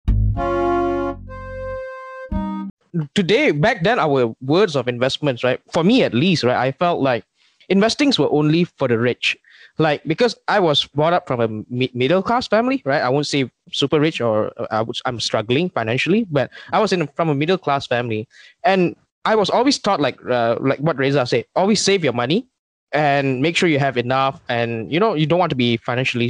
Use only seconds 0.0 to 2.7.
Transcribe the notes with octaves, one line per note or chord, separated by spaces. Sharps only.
G#1
F#1 C#4 F4
C5
G3 C4 D#4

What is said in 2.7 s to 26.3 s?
today, back then, our words of investments, right? For me at least, right? I felt like investings were only for the rich. Like because I was brought up from a mi- middle class family, right? I won't say super rich or uh, I was, I'm struggling financially, but I was in from a middle class family, and I was always taught like uh, like what Reza said, always save your money and make sure you have enough and you know you don't want to be financially